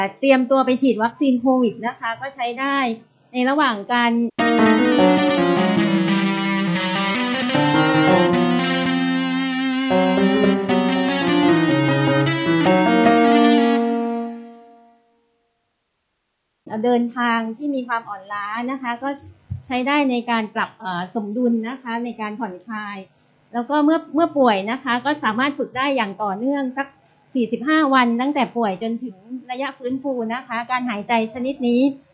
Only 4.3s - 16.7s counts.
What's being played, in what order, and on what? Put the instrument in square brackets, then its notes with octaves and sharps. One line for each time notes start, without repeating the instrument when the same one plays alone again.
[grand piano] A#3 [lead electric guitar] D#4
[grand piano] A3
[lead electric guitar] D#4
[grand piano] B3
[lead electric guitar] D4
[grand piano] F#3
[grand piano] F#3 [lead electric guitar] D4
[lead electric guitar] D4
[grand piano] F3 [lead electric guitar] C#4
[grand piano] F#3 [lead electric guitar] G#3
[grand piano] E3 [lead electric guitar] G#3
[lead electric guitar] G3
F#3
G3
F3
F#3
G3
B3
C4
B3
C4
[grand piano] D3
D#3
D#3
F#3
F3
[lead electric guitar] B3
C4
C4
[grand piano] F#3
G3
G#3
G3
[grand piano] F#3 [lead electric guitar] B3
[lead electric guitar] C4
[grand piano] F#3
[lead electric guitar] C#4
[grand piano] F3
[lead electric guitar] D4
[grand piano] F3
[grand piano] E3 [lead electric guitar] D#4
[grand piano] C#3
C#3
C#3
[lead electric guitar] E4
[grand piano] E3
[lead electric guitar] D4
[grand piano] F#3 [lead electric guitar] D#4
[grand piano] A#3
[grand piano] A#3 [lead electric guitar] D#4
[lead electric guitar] C#4
D4
C#4